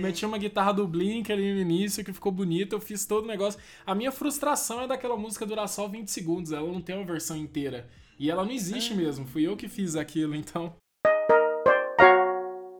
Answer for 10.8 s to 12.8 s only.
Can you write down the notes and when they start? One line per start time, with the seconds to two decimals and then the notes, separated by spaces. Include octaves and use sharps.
11.05 D#5
11.29 A#4 D#5
11.66 C5 D5
11.99 F#4 C#5 F5 A#5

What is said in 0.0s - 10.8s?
meti uma guitarra do Blink ali no início que ficou bonita, eu fiz todo o negócio. A minha frustração é daquela música durar só 20 segundos, ela não tem uma versão inteira. E ela não existe é. mesmo, fui eu que fiz aquilo, então